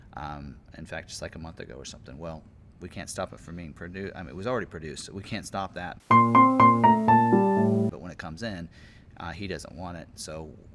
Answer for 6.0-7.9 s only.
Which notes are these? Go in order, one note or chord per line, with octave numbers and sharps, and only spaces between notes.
A#2 C6
C4 C6
A#2 C6
A3 A#5
A#2 A5
G3
A2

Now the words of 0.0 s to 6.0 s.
Um, in fact, just like a month ago or something. Well, we can't stop it from being produced. I mean, it was already produced, so we can't stop that.